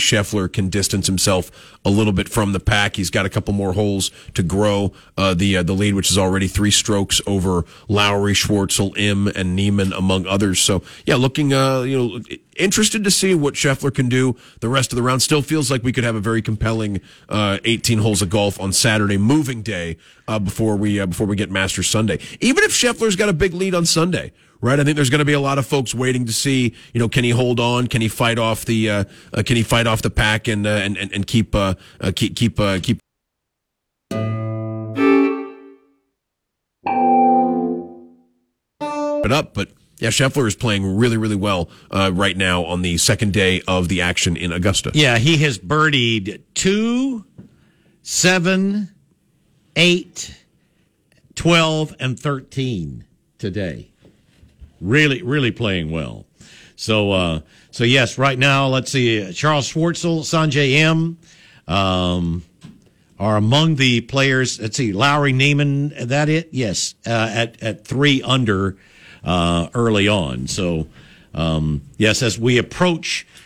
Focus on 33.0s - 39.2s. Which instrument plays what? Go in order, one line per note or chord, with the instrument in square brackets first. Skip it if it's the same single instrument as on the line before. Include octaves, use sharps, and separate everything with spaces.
[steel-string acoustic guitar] A2
[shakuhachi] C#4 [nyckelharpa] G4 A4
[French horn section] F2 B3 F4 [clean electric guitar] G5
[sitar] D4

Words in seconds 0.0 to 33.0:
Scheffler can distance himself a little bit from the pack. He's got a couple more holes to grow uh, the uh, the lead, which is already three strokes over Lowry, Schwartzel, Im, and Niemann, among others. So yeah, looking uh, you know interested to see what Scheffler can do the rest of the round. Still feels like we could have a very compelling uh, 18 holes of golf on Saturday, moving day, uh, before we uh, before we get Masters Sunday. Even if Scheffler's got a big lead on Sunday, right? I think there's going to be a lot of folks waiting to see, you know, can he hold on? Can he fight off the uh, uh, can he fight off the pack and uh, and, and keep uh, keep keep keep